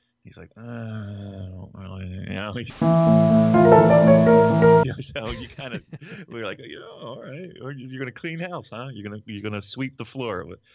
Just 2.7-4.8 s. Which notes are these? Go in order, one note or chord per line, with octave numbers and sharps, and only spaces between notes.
E3
A2
A2
E3 F4
A#4
A4
E3
D5
A2
C#5
A2 A#4
E3
A#4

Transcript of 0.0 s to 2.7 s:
He's like, uh, I don't really, you know.